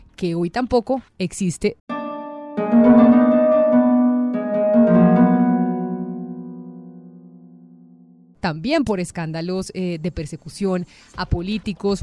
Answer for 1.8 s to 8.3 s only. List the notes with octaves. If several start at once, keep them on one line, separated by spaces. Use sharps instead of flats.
D4
G#3
A#3
B3
D4
D#4
D4
D4
B3
G#3
G#3
A#3
F3
F#3
B3